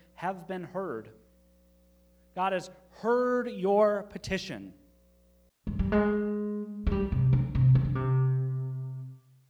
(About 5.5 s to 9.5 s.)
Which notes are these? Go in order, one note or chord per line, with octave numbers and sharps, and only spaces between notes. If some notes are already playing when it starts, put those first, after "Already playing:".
G#3
G3
G#3
G#3
G3
C3
D3
C3
C3
D3
C3